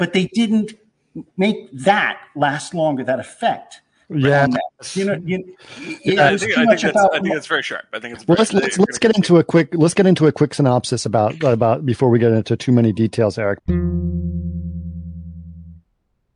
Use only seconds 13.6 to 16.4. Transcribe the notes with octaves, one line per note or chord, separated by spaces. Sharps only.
E2 F3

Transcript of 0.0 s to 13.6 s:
But they didn't make that last longer, that effect. Yeah. You know, you, it, Yeah, I think, too I, think much that's, about. I think that's very sharp. I think it's. Well, very, let's let's, let's get into a quick let's get into a quick synopsis about about before we get into too many details, Eric.